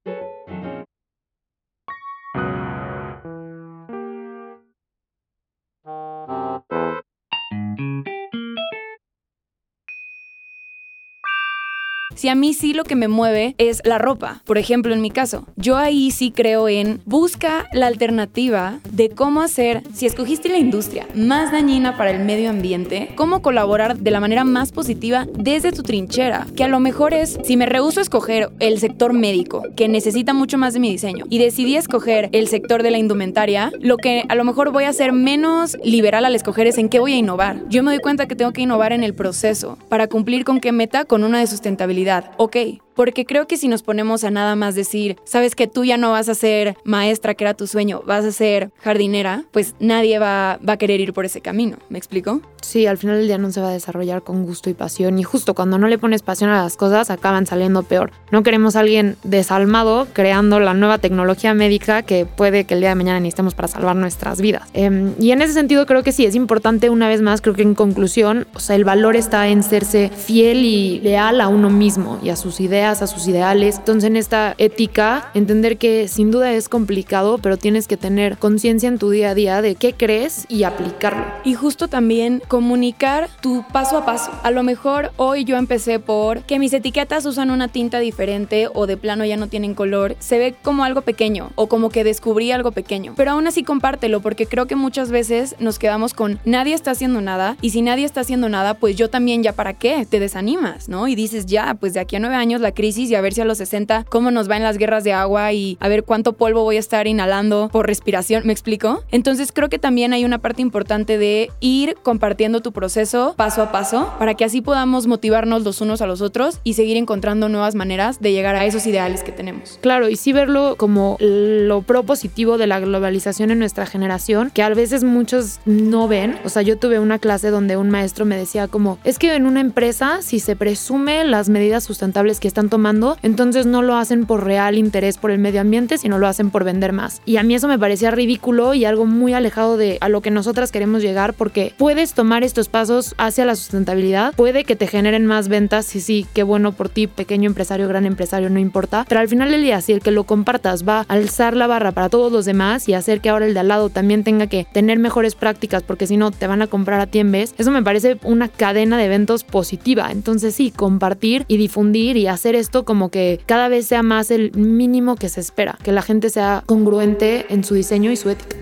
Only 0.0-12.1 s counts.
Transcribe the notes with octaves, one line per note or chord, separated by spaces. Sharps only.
F#4 G#4 A4 B4 C#5
B4
D#3 E3 F#3 C4 A4
A#2 F3 C4 C#4 D#4 G#4
C#6 A#6
C#2 F#2 B2 F#3 D#6 F#6
E3
A#3 G4
D#3
F#2 C3 C4
E2 A4 B4 C5
A#5
G#2
C#3
G4
A#3
E5
A4
D#7
D6 G6 D7 F7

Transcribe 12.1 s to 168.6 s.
Si a mí sí lo que me mueve es la ropa, por ejemplo en mi caso, yo ahí sí creo en busca la alternativa de cómo hacer, si escogiste la industria más dañina para el medio ambiente, cómo colaborar de la manera más positiva desde tu trinchera, que a lo mejor es, si me rehuso a escoger el sector médico, que necesita mucho más de mi diseño, y decidí escoger el sector de la indumentaria, lo que a lo mejor voy a ser menos liberal al escoger es en qué voy a innovar. Yo me doy cuenta que tengo que innovar en el proceso para cumplir con qué meta, con una de sustentabilidad. Ok, porque creo que si nos ponemos a nada más decir, sabes que tú ya no vas a ser maestra, que era tu sueño, vas a ser jardinera, pues nadie va, va a querer ir por ese camino. ¿Me explico? Sí, al final del día no se va a desarrollar con gusto y pasión. Y justo cuando no le pones pasión a las cosas, acaban saliendo peor. No queremos a alguien desalmado creando la nueva tecnología médica que puede que el día de mañana necesitemos para salvar nuestras vidas. Em, y en ese sentido creo que sí, es importante una vez más, creo que en conclusión, o sea, el valor está en serse fiel y leal a uno mismo y a sus ideas, a sus ideales. Entonces en esta ética, entender que sin duda es complicado, pero tienes que tener conciencia en tu día a día de qué crees y aplicarlo. Y justo también comunicar tu paso a paso. A lo mejor hoy yo empecé por que mis etiquetas usan una tinta diferente o de plano ya no tienen color. Se ve como algo pequeño o como que descubrí algo pequeño. Pero aún así compártelo porque creo que muchas veces nos quedamos con nadie está haciendo nada y si nadie está haciendo nada, pues yo también ya para qué, te desanimas, ¿no? Y dices ya, pues de aquí a nueve años la crisis y a ver si a los 60 cómo nos va en las guerras de agua y a ver cuánto polvo voy a estar inhalando por respiración, ¿me explico? Entonces creo que también hay una parte importante de ir compartiendo tu proceso paso a paso para que así podamos motivarnos los unos a los otros y seguir encontrando nuevas maneras de llegar a esos ideales que tenemos. Claro, y sí verlo como lo propositivo de la globalización en nuestra generación, que a veces muchos no ven. O sea, yo tuve una clase donde un maestro me decía como, es que en una empresa, si se presume las medidas sustentables que están tomando, entonces no lo hacen por real interés por el medio ambiente, sino lo hacen por vender más. Y a mí eso me parecía ridículo y algo muy alejado de a lo que nosotras queremos llegar porque puedes tomar estos pasos hacia la sustentabilidad puede que te generen más ventas y sí, qué bueno por ti, pequeño empresario, gran empresario, no importa. Pero al final del día, si el que lo compartas va a alzar la barra para todos los demás y hacer que ahora el de al lado también tenga que tener mejores prácticas porque si no te van a comprar a ti en vez, eso me parece una cadena de eventos positiva. Entonces sí, compartir y difundir y hacer esto como que cada vez sea más el mínimo que se espera, que la gente sea congruente en su diseño y su ética.